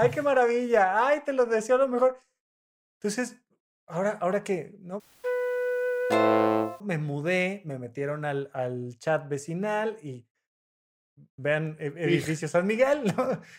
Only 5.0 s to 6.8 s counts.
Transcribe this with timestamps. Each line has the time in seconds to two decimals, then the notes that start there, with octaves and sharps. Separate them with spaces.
5.24 B4
6.10 A2 F4 C5 E5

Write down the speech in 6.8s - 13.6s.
me mudé, me metieron al, al chat vecinal y vean e, edificio San Miguel, ¿no?